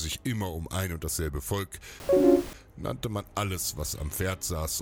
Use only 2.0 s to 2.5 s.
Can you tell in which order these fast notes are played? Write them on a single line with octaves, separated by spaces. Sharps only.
C#5 F#4 D4 C#4 F4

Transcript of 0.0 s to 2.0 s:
sich immer um ein und dasselbe Volk,